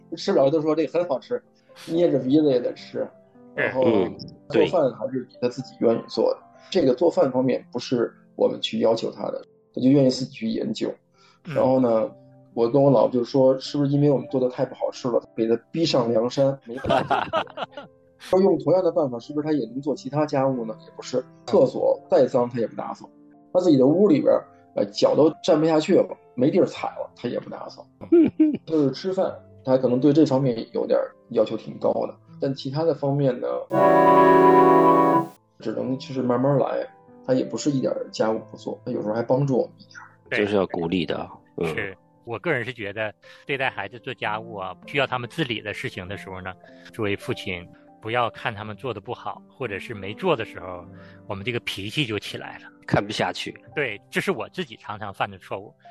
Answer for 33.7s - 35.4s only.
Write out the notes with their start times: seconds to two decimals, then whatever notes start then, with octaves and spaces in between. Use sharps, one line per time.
33.72 C#3 E3 G3 E4 F#4 C#5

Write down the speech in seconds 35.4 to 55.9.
只能就是慢慢来。他也不是一点家务不做，他有时候还帮助我们一点，就是要鼓励的。是我个人是觉得，对待孩子做家务啊，需要他们自理的事情的时候呢，作为父亲，不要看他们做的不好，或者是没做的时候，我们这个脾气就起来了。看不下去。对，这是我自己常常犯的错误。